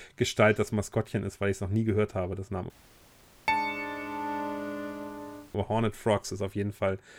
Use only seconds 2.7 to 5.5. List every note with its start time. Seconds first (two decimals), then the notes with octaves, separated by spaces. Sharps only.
3.48 G#2 G#3 D4 A5 C#7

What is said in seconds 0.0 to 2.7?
Gestalt das Maskottchen ist, weil ich es noch nie gehört habe, das Name.